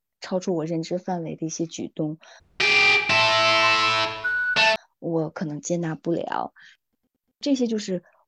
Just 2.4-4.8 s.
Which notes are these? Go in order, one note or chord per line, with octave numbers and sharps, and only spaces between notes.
G4 G#4 D7
E4 A4 C6
F#6
A3 A5